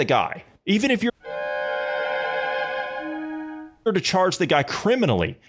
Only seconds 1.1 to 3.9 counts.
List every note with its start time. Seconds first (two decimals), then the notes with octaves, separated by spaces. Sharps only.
1.25 A#4 C5 D5 F#5 G#5
2.99 D#4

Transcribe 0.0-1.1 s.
guy, even if you